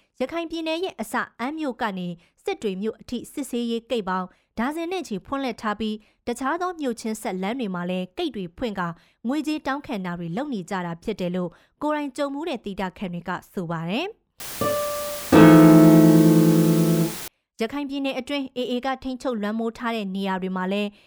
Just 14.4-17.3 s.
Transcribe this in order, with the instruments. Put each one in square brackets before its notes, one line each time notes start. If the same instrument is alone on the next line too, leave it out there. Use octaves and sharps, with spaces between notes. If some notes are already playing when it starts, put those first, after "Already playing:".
[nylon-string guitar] D5
E3 F3 G#3 A3 D#4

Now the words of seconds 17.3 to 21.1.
ရခိုင်ပြည်နယ်အတွင်း AA ကထိန်းချုပ်လွှမ်းမိုးထားတဲ့နေရာတွေမှာလည်း